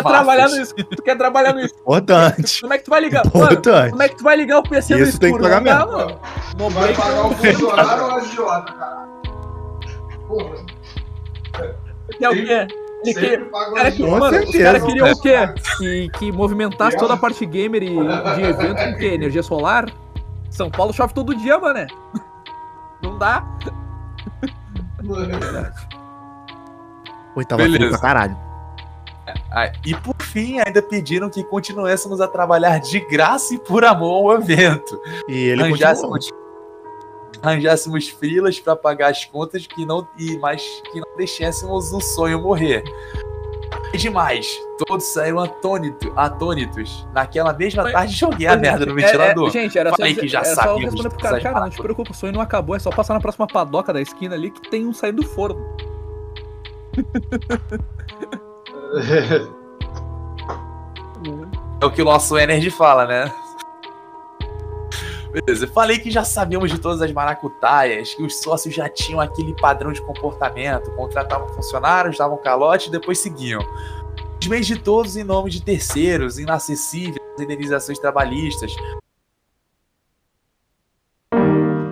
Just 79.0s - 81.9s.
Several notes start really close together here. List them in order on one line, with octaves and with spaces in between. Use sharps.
A#3 G3 D#3